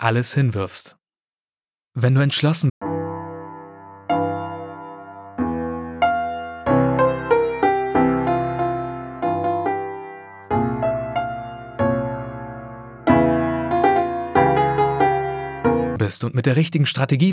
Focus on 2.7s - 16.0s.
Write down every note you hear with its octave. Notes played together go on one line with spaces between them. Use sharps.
G2 E3
G2 E3 F5
E2 E3
F5
C2 C3 E3 C#5
C5
A#4
G4
C2 C3 E3 G4
F4
F4
G2 E3 F4
F4
G4
C2 A#2 G#4
E5
F5
C2 A#2 C#5
E2 C#3 E3 E4
F4
G4
F4
C#2 C#3 E3 G4
G#4
G#4
G4
E2 C#3 E3 A#4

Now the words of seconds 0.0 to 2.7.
alles hinwirfst. Wenn du entschlossen